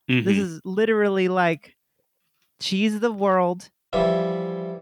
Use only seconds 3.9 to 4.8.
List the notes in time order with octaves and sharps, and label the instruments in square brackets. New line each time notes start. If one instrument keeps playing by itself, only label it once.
[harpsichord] E3 F3 G3 E4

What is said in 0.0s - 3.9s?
This Mhm. is literally like she's the world.